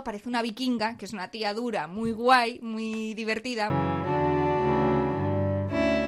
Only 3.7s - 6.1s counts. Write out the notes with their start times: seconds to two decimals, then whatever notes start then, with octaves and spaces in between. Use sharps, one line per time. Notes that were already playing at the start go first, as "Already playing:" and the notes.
Already playing: F#2 C#3 E3
4.08 E2 D3 D4 F#4
4.61 D2 C#3 E3
5.16 G2 D3
5.70 D2 D3 C#4 E4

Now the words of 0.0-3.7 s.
aparece una vikinga, que es una tía dura, muy guay, muy divertida,